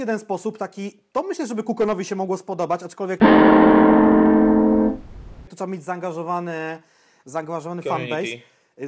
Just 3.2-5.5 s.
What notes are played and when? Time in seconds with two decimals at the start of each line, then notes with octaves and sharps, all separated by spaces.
3.21 A3 A#3 C4 D#4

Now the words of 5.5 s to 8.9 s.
to trzeba mieć zaangażowany, zaangażowany Community. fanbase. E,